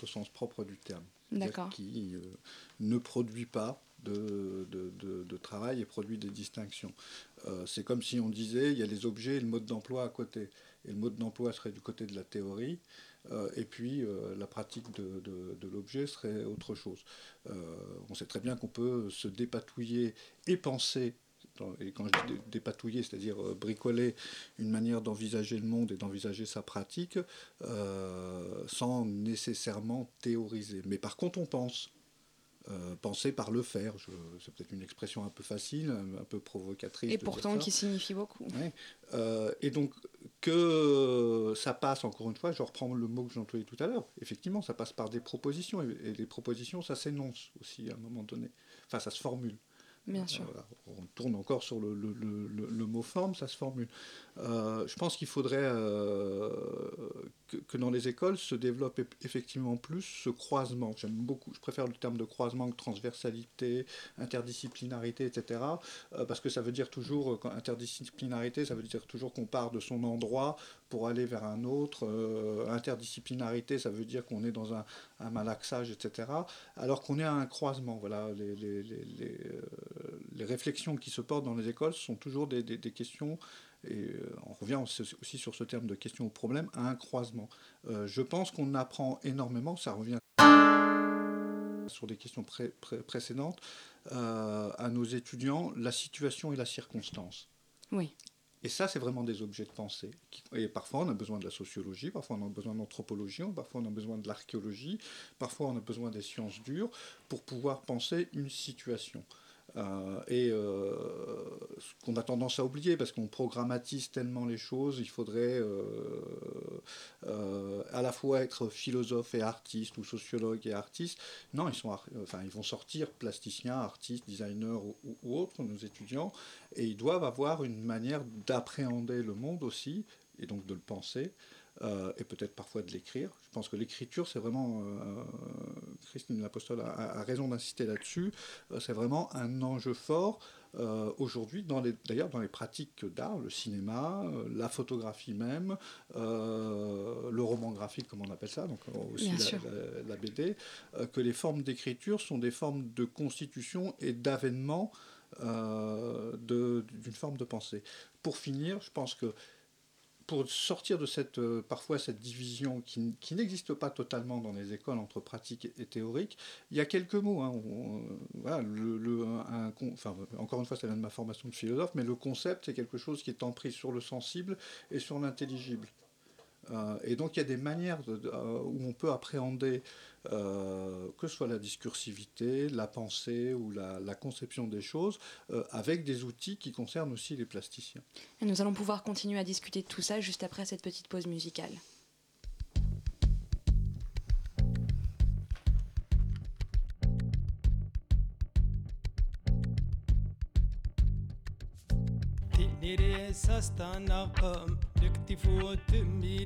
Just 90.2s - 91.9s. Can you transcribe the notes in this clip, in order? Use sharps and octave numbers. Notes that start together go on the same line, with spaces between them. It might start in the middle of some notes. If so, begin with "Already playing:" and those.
G#3 D4 A4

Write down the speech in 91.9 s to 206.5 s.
sur des questions précédentes, euh, à nos étudiants la situation et la circonstance. Oui. Et ça, c'est vraiment des objets de pensée. Et parfois, on a besoin de la sociologie, parfois, on a besoin d'anthropologie, parfois, on a besoin de l'archéologie, parfois, on a besoin des sciences dures pour pouvoir penser une situation. Euh, et euh, ce qu'on a tendance à oublier, parce qu'on programmatise tellement les choses, il faudrait euh, à la fois être philosophe et artiste, ou sociologue et artiste. Non, ils, sont, enfin, ils vont sortir plasticiens, artistes, designers ou, autres, nos étudiants, et ils doivent avoir une manière d'appréhender le monde aussi et donc de le penser. Euh, et peut-être parfois de l'écrire. Je pense que l'écriture, c'est vraiment, euh, Christine L'Apostole a, raison d'insister là-dessus, euh, c'est vraiment un enjeu fort aujourd'hui, d'ailleurs dans les pratiques d'art, le cinéma, la photographie même, le roman graphique, comme on appelle ça, donc aussi la, BD, que les formes d'écriture sont des formes de constitution et d'avènement d'une forme de pensée. Pour finir, je pense que pour sortir de cette, euh, parfois cette division qui, qui n'existe pas totalement dans les écoles entre pratique et théorique, il y a quelques mots. Encore une fois, ça vient de ma formation de philosophe, mais le concept, c'est quelque chose qui est en prise sur le sensible et sur l'intelligible. Euh, et donc il y a des manières euh, où on peut appréhender euh, que ce soit la discursivité, la pensée ou la, conception des choses avec des outils qui concernent aussi les plasticiens. Et nous allons pouvoir continuer à discuter de tout ça juste après cette petite pause musicale. سستانا قام تكتف وتمي